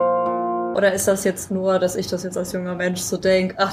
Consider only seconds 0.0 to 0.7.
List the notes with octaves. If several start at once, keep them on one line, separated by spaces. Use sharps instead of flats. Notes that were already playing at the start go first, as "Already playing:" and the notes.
Already playing: A#2 F3 C5 F5
A#2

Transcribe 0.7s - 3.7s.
Oder ist das jetzt nur, dass ich das jetzt als junger Mensch so denke, ach,